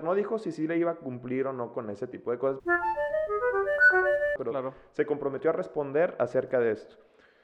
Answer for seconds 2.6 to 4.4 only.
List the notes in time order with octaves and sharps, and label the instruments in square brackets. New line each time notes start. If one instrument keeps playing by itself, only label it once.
[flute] F4
A5
D5
D#5
G#4
B4
G4
D5
F#6
F#4
D5
D5